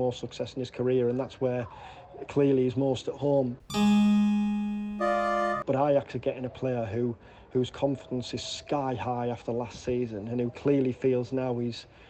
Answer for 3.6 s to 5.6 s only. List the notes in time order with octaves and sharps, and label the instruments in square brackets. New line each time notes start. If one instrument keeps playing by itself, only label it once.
[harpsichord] G#3 D6
[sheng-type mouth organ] F4 D5 D#5